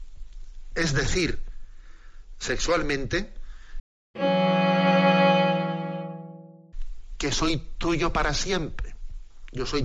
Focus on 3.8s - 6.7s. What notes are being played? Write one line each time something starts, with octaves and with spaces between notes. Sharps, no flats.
E3 F#3 C#4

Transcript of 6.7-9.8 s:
que soy tuyo para siempre. Yo soy